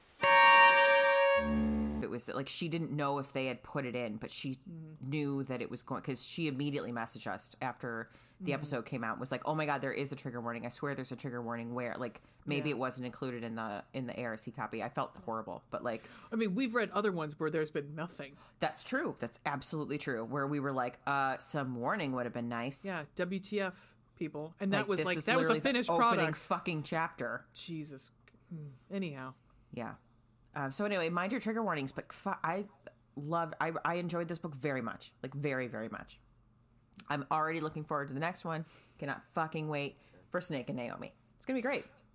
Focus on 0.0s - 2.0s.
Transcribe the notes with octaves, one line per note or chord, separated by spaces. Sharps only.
C#5 A#5 D6 G6
D2